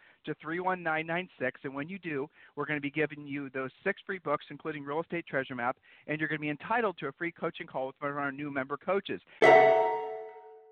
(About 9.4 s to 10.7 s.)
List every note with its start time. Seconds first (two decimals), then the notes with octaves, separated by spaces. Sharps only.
9.42 A4 E5 F#5 A#5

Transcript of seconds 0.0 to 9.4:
to 31996. And when you do, we're going to be giving you those six free books, including Real Estate Treasure Map, and you're going to be entitled to a free coaching call with one of our new member coaches.